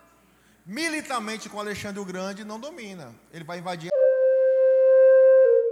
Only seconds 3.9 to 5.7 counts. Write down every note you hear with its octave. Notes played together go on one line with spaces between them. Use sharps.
D5
C5
A#4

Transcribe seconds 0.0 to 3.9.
Militarmente com Alexandre o Grande não domina. Ele vai invadir